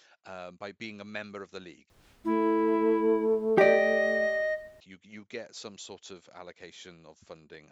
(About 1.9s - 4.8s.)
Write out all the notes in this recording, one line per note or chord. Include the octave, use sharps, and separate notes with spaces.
A3 E4
G4 D5 D#5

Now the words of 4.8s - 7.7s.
You you get some sort of allocation of funding.